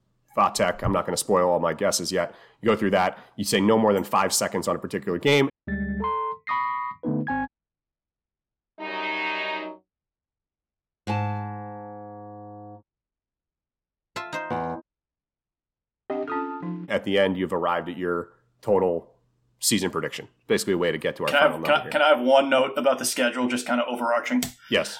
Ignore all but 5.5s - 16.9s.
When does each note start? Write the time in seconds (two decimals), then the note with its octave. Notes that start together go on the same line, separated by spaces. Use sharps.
5.67 D2 G3 G#3 A6
6.00 A4 A#5 C6
6.47 B5 C#6 D#6 A#6 C7
7.03 D3 A3 B3 D#4 B4
7.27 G#1 C4 G#5 G#6
8.80 F#2 F#3 G3 D#4
11.07 G#2 A5
14.16 F4 E5 A5
14.33 D#4 C5
14.50 E2
16.10 C4 D4 G4 D#5 F#5
16.28 C#4 F4 A4 A5 D#6 F6
16.63 F3 D#4